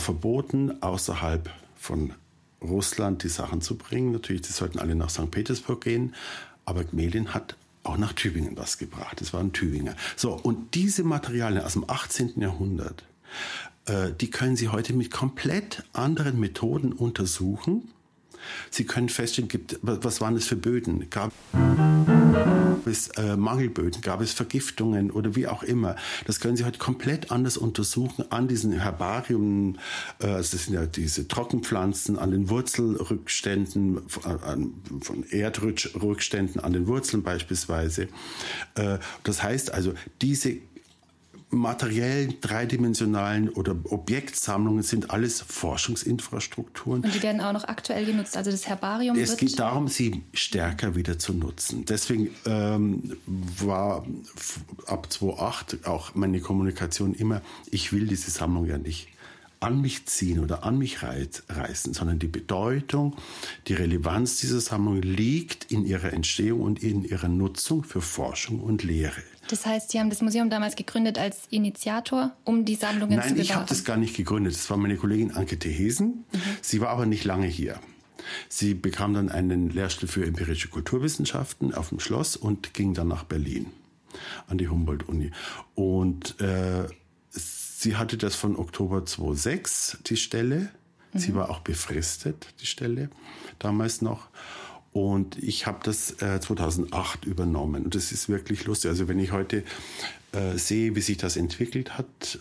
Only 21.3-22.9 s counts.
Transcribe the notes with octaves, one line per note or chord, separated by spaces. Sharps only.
F#2 C3 E4
D#3 G4
D#3 E3 A#3 A4
F2 A3 A#4 D#5
F3 G3 B3 D4 F#4 C#5